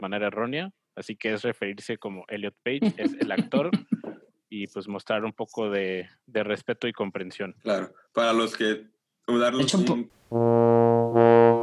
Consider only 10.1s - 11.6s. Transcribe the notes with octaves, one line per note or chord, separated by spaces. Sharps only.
A#2
A#2